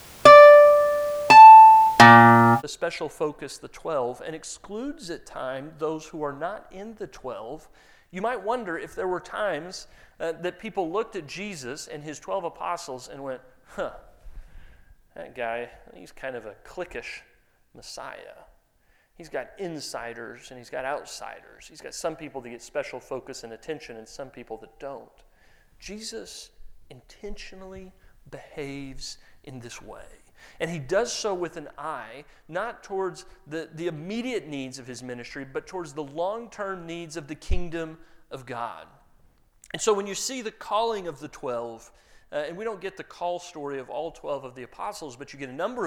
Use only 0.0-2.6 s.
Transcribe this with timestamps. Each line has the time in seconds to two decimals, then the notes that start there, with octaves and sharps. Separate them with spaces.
0.25 D5
1.30 A5
2.00 A#2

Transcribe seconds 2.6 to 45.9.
a special focus the 12 and excludes at times those who are not in the 12, you might wonder if there were times uh, that people looked at Jesus and his 12 apostles and went, huh, that guy, he's kind of a cliquish Messiah. He's got insiders and he's got outsiders. He's got some people that get special focus and attention and some people that don't. Jesus intentionally behaves in this way. And he does so with an eye not towards the, the immediate needs of his ministry, but towards the long term needs of the kingdom of God. And so when you see the calling of the 12, uh, and we don't get the call story of all 12 of the apostles, but you get a number